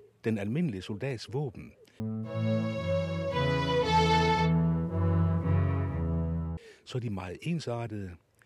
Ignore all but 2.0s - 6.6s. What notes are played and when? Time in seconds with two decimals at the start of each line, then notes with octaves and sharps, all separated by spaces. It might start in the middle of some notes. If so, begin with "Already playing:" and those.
Already playing: A2
2.27 A2 E3 C#5
2.79 F#2 E3
3.31 E2 C#3 E3 B4
3.84 E2 E3 A4
4.37 E2 E3
4.89 F#2 E3
5.41 F#2 C#3 E3
5.94 E2 E3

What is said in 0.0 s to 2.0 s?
den almindelige soldats våben,